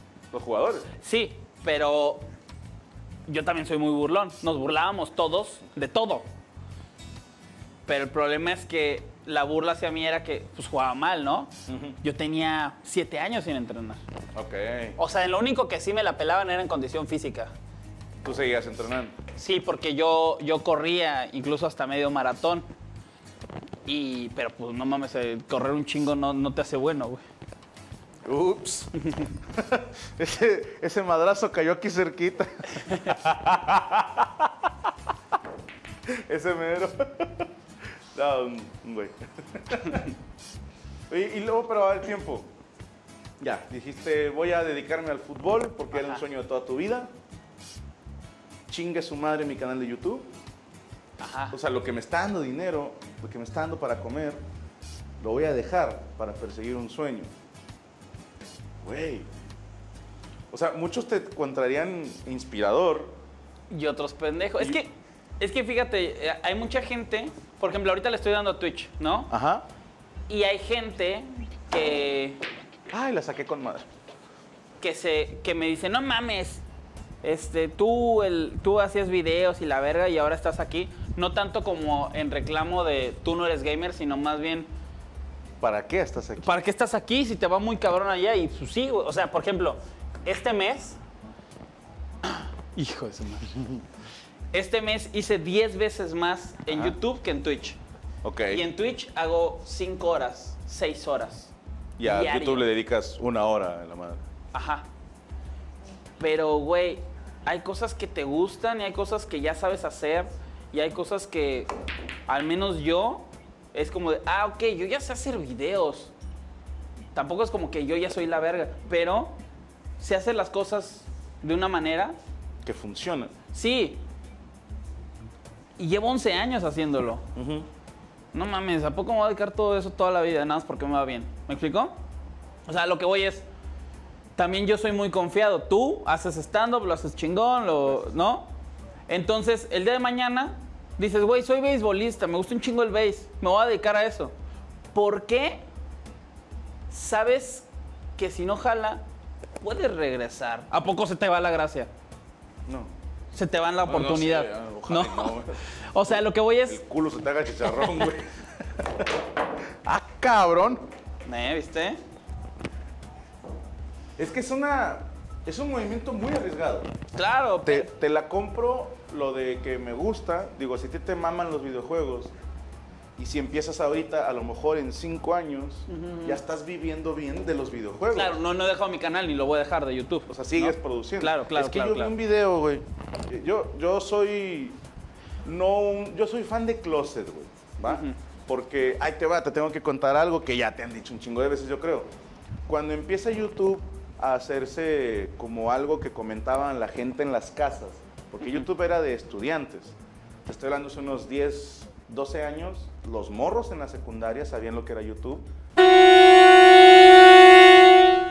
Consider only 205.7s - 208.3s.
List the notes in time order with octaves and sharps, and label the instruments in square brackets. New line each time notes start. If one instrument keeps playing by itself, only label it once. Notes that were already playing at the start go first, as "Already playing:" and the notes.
[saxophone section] F4 F#4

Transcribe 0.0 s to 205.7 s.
Los jugadores. Sí, pero yo también soy muy burlón. Nos burlábamos todos de todo. Pero el problema es que la burla hacia mí era que pues jugaba mal, ¿no? Yo tenía siete años sin entrenar. Ok. O sea, lo único que sí me la pelaban era en condición física. Tú seguías entrenando. Sí, porque yo, yo corría incluso hasta medio maratón. Y, pero pues no mames, eh, correr un chingo no, no te hace bueno, güey. Ups. ese, ese madrazo cayó aquí cerquita. ese mero. no, güey. y, y luego, pero a ver, tiempo. Ya, dijiste, voy a dedicarme al fútbol porque era un sueño de toda tu vida. Chingue su madre mi canal de YouTube. Ajá. O sea, lo que me está dando dinero, lo que me está dando para comer, lo voy a dejar para perseguir un sueño. Güey. O sea, muchos te encontrarían inspirador. Y otros pendejos. Es que, es que fíjate, eh, hay mucha gente, por ejemplo, ahorita le estoy dando a Twitch, ¿no? Ajá. Y hay gente que, Ay, la saqué con madre. que, se, que me dice, no mames, este, tú, el, tú hacías videos y la verga y ahora estás aquí. No tanto como en reclamo de tú no eres gamer, sino más bien, ¿Para qué estás aquí? ¿para qué estás aquí si te va muy cabrón allá? Y pues sí, o sea, por ejemplo, este mes... Hijo de su madre. Este mes hice 10 veces más en Ajá. YouTube que en Twitch. Ok. Y en Twitch hago 5 horas, 6 horas. Y a diario. YouTube le dedicas una hora a la madre. Ajá. Pero, güey, hay cosas que te gustan y hay cosas que ya sabes hacer y hay cosas que, al menos yo, es como de, ah, ok, yo ya sé hacer videos. Tampoco es como que yo ya soy la verga, pero sé hacer las cosas de una manera, Que funciona. sí. Y llevo 11 años haciéndolo. No mames, ¿a poco me voy a dedicar todo eso toda la vida? Nada más porque me va bien. ¿Me explico? O sea, lo que voy es. También yo soy muy confiado. Tú haces stand-up, lo haces chingón, lo, ¿no? Entonces, el día de mañana dices, güey, soy beisbolista, me gusta un chingo el béis, me voy a dedicar a eso. ¿Por qué? Sabes que si no jala, puedes regresar. ¿A poco se te va la gracia? No. Se te va la No, no oportunidad. sé, ojalá ¿no? y no, güey. o sea, lo que voy El es. culo se te haga chicharrón, güey. ah, cabrón. ¿Me viste? Es que es una. Es un movimiento muy arriesgado. Claro, Te, te la compro lo de que me gusta. Digo, si ti te maman los videojuegos y si empiezas ahorita, a lo mejor en cinco años, ya estás viviendo bien de los videojuegos. Claro, no, no he dejado mi canal ni lo voy a dejar de YouTube. O sea, sigues ¿no? produciendo. Claro, claro, Es que claro, yo claro. vi un video, güey. Yo, yo soy. No un- Yo soy fan de Closet, güey. ¿Va? Porque, ahí te va, te tengo que contar algo que ya te han dicho un chingo de veces, yo creo. Cuando empieza YouTube a hacerse como algo que comentaban la gente en las casas, porque YouTube era de estudiantes. Te estoy hablando hace unos 10, 12 años. Los morros en la secundaria sabían lo que era YouTube,